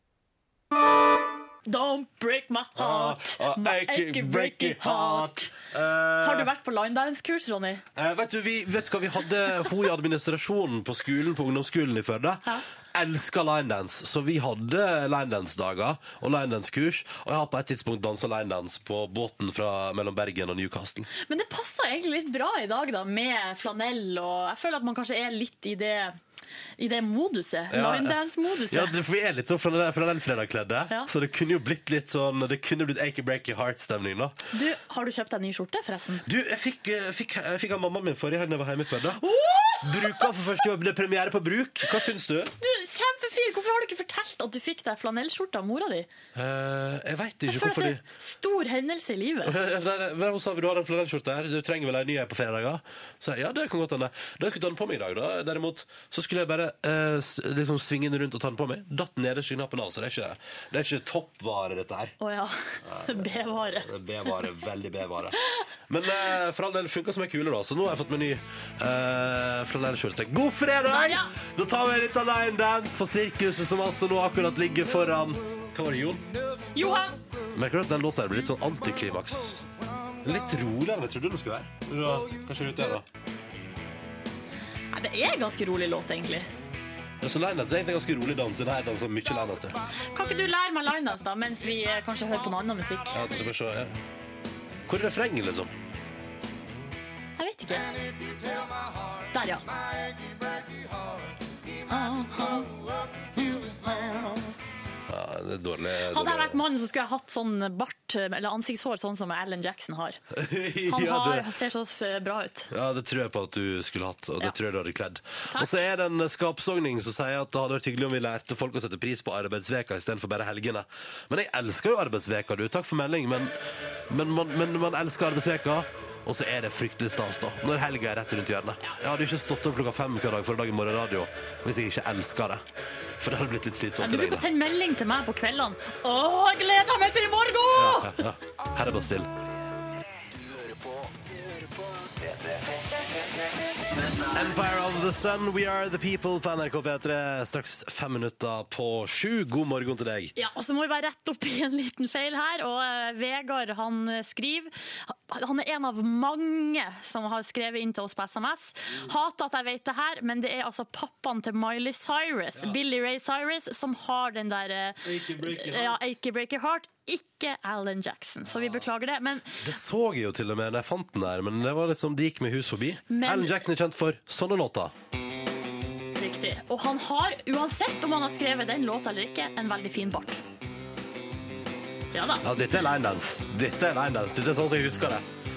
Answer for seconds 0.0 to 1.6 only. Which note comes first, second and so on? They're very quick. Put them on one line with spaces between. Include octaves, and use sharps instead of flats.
D4 D#5 D5 A4 B4